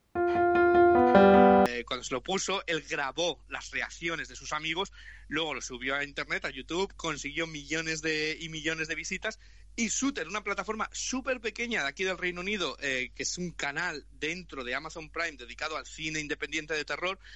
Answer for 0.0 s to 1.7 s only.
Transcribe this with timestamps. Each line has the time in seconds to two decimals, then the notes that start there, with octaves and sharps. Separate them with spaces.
0.15 F4
0.35 F4
0.55 F4
0.75 F4
0.95 B3
1.15 G3
1.34 B3